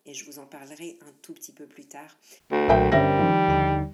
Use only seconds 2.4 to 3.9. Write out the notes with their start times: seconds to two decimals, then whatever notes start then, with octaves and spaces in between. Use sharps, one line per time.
2.52 D2
2.68 B1 A#2 F#3 A#4 E5 G5
2.92 G1 G3 C#4 A#4 C5 E5 A#6
3.19 D#3 F3
3.48 D#2 D3 D#4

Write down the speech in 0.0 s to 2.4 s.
Et je vous en parlerai un tout petit peu plus tard,